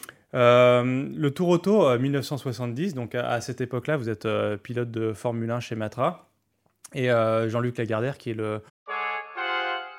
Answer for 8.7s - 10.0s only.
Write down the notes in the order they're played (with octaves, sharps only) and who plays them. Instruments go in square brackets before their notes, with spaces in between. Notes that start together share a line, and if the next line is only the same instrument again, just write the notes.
[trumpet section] G#3 G#4 A4 C#5 F#5 D6
F4 G4 G#4 C5 F5 F#5